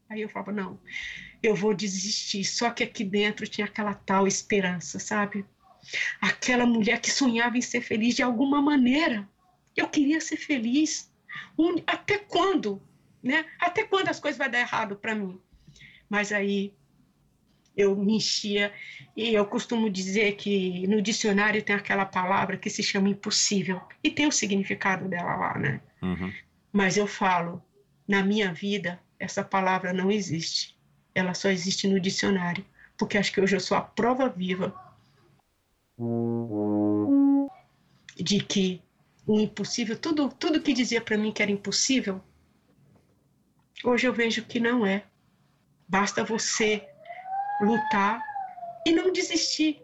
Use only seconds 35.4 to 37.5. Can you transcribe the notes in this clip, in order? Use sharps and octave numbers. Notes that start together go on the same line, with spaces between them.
A#2
G#2
C#4